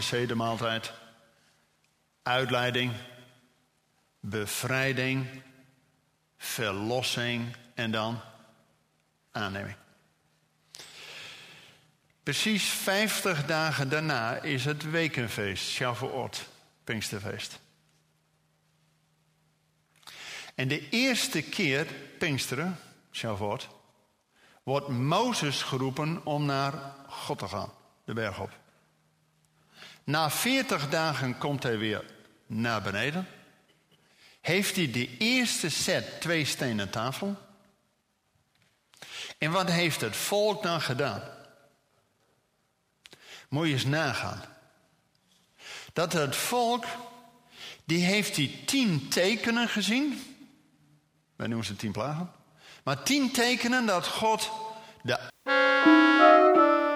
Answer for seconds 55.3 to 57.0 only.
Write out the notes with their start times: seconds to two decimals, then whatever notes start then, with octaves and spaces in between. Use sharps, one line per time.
55.49 C#4 C5
55.86 D#4 E4
56.19 F#4 D#5 F5 E6
56.55 D4 E4 E6